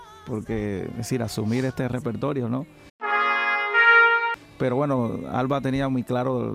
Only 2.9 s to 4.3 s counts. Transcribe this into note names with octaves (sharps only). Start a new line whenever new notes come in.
A#3 C#4 F4 G#4
A#4